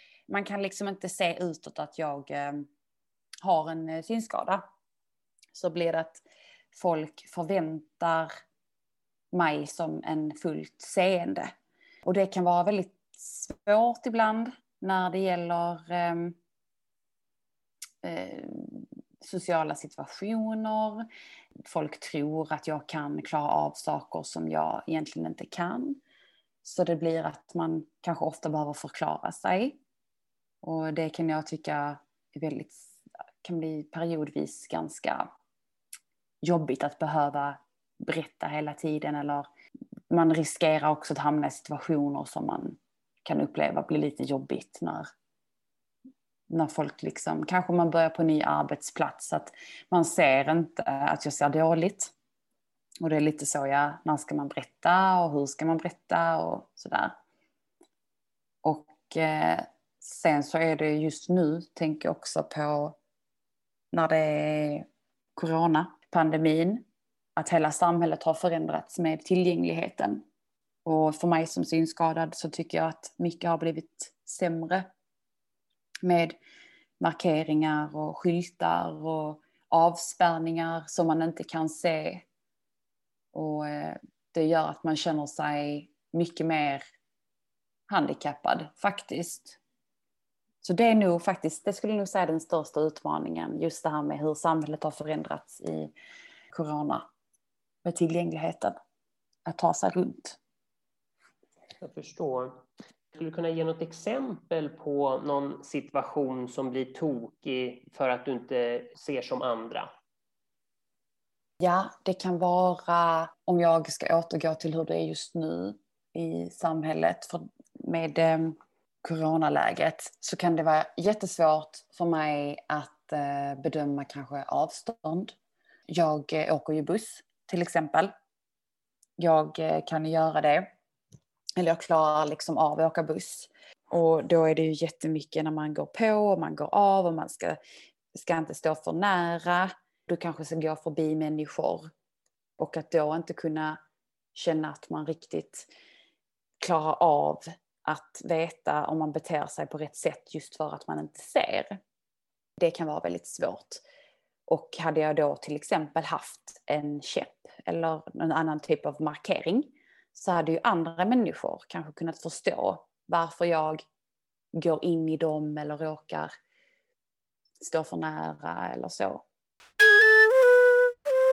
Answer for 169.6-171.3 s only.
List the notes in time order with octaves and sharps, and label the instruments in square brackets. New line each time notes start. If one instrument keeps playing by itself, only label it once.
[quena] A4 [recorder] G#6
[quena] G#4
[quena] A4 A#4 [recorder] A6
[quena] C5
B4
D5
C5